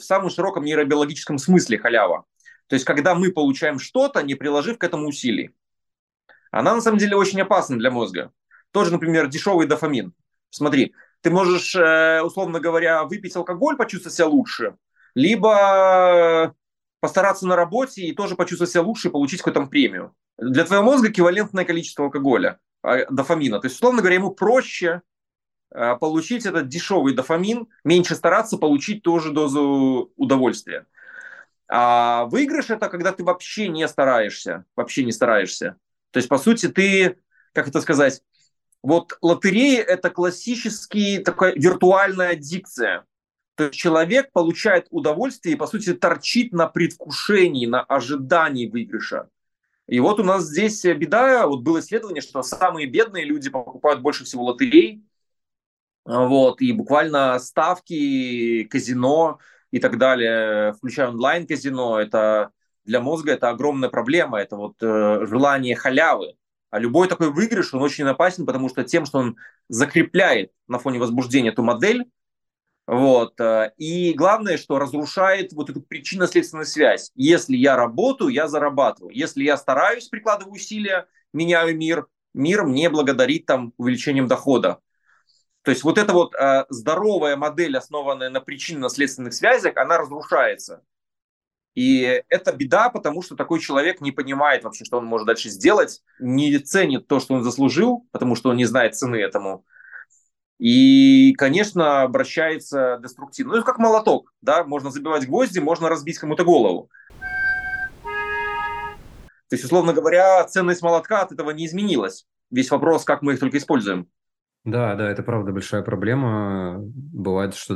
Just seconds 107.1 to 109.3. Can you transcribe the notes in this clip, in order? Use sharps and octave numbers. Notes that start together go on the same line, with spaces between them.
F#5 G6
G#4 A#5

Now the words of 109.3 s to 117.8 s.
То есть, условно говоря, ценность молотка от этого не изменилась. Весь вопрос, как мы их только используем. Да, да, это правда большая проблема. Бывает, что